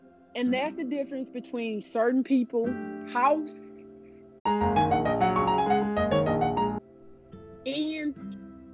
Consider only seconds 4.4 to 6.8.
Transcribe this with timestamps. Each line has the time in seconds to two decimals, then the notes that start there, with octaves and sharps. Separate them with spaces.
4.45 G#3 A#5
4.61 F#1 A#5
4.76 D#3 G#5
4.90 A#1 F#5
5.05 A#1 D#5
5.20 F#3 F#5
5.36 C#2 C#6
5.47 A#5
5.52 C#2
5.58 G#5
5.66 G#3 F#5
5.82 G#3
5.96 F#1 D#5
6.11 D#3 C#5
6.26 A#1 D#5
6.41 A#1 F#5
6.56 G#3 A#5